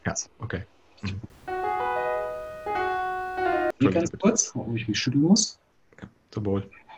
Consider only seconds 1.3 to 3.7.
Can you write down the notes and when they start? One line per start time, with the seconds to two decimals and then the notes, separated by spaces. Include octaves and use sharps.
1.48 F#4
1.63 G#4
1.80 B4
1.96 D#5
2.66 G#4
2.75 F#4
3.37 F#4
3.45 F4
3.52 D#4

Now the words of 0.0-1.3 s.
Ja, okay. Mhm.